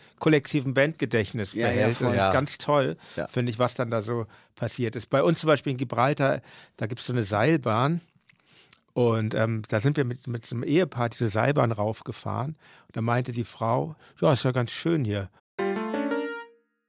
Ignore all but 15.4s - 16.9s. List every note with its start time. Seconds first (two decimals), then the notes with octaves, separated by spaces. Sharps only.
15.59 G3 F4
15.76 A3
15.94 C#4 D4
16.11 A#4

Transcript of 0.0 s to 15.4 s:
kollektiven Bandgedächtnis Ja, ja, behält. voll. das Ja. ist ganz toll, Ja. finde ich, was dann da so passiert ist. Bei uns zum Beispiel in Gibraltar, da gibt es so eine Seilbahn und ähm, da sind wir mit, mit so einem Ehepaar diese Seilbahn raufgefahren und da meinte die Frau, ja, ist ja ganz schön hier.